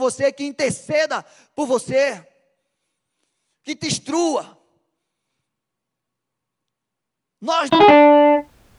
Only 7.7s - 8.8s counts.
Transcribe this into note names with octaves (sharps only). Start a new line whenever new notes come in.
E4
G#4
D4